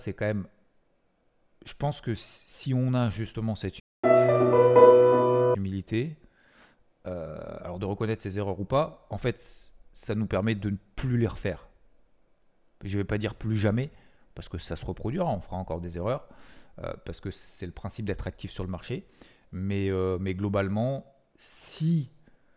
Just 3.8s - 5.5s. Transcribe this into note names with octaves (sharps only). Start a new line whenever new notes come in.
B2 E5
D5
B2
B4
B2 B4
B2